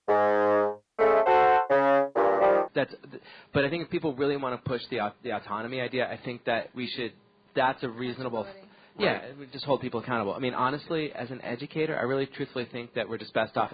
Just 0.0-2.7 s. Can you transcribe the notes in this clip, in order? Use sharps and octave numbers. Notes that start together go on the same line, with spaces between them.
G#2
C#3 G#3 A3
F#4 A4 C5 F#5
C#3
G2 A#2
D#3 F3 G3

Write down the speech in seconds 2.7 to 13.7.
that's that's. But I think if people really want to push the the autonomy idea, I think that we should. That's a reasonable. Yeah, we just hold people accountable. I mean, honestly, as an educator, I really truthfully think that we're just best off